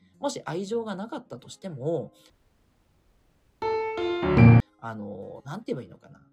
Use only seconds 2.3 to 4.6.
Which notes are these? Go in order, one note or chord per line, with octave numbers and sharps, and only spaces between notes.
A4
F4
D2 F#3
F1 F2 A#2 D7